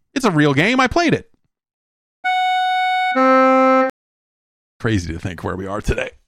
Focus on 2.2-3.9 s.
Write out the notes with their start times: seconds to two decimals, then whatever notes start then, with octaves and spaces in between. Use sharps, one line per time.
2.25 F#5
3.15 C4